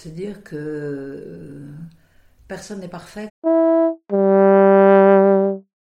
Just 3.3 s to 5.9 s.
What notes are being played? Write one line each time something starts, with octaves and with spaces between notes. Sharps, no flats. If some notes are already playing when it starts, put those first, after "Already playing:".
E4
G3